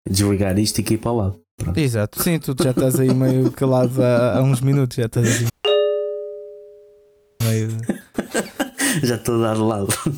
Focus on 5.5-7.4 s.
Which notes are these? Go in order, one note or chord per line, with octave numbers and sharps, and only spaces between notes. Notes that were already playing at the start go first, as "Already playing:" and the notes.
G#4 D5